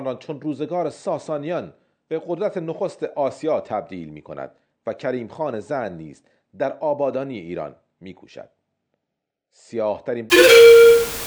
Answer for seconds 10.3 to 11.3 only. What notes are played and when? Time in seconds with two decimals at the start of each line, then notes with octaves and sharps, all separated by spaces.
10.32 F4
10.37 B4
10.43 C5
10.48 A#4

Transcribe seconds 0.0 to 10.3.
را چون روزگار ساسانیان به قدرت نخست آسیا تبدیل می کند و کریم خان زن نیز در آبادانی ایران می کوشد. سیاهترین